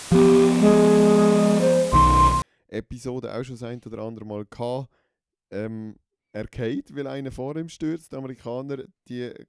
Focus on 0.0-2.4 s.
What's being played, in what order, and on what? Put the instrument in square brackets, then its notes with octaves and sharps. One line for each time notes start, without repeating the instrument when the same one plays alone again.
[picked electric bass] F3 B3 [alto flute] G4
[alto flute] G#3
C5
[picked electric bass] B1 D#3 [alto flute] C6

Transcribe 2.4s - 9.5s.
Episode auch schon das ein oder andere Mal gehabt. Ähm, er geht, weil einer vor ihm stürzt. Die Amerikaner, die